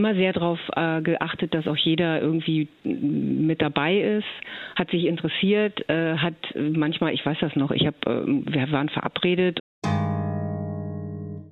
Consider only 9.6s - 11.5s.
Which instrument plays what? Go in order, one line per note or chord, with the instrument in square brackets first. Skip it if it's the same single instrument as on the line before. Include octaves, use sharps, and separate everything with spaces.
[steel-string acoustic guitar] G2 D#3 G#3